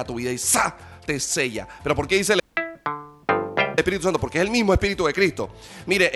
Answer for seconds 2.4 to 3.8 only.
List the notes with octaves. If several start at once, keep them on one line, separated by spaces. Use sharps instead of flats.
E4
D3
G1 G2 F3 C4
C#2 G3 F4 E5 G5